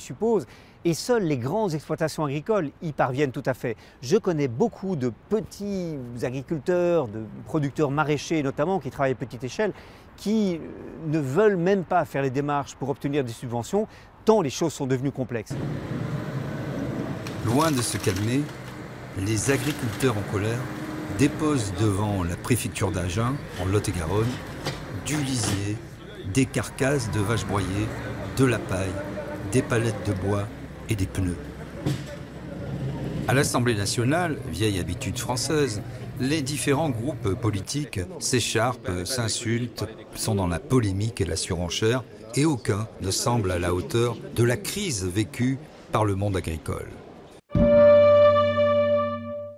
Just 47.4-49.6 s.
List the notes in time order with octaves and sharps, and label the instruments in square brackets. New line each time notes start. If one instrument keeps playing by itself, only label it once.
[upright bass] G2 A#3 [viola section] D5